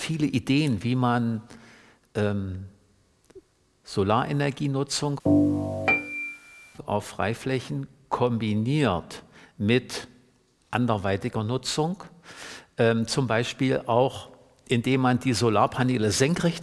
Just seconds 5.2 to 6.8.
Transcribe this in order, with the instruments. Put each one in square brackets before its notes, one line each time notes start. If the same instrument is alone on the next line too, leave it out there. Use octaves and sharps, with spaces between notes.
[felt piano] G1
D7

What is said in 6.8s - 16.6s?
auf Freiflächen kombiniert mit anderweitiger Nutzung, ähm, zum Beispiel auch indem man die Solarpaneele senkrecht